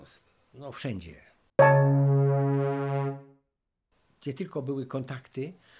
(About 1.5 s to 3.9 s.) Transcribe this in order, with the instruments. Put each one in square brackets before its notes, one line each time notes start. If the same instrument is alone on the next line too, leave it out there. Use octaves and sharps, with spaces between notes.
[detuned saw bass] C#3 [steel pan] C#5 D#5 A5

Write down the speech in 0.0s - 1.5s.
no wszędzie,